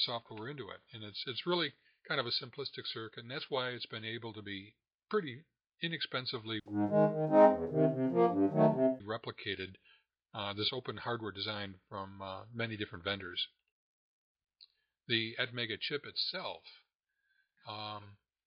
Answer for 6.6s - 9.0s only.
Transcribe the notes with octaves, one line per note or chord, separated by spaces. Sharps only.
G#2
D#3 G#3
D#3
G#3 C4 D#4
E2
C3 D#3
C3
F3 A#3
G2
D#3 F#3 A3
C3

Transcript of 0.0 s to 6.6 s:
software into it, and it's it's really kind of a simplistic circuit, and that's why it's been able to be pretty inexpensively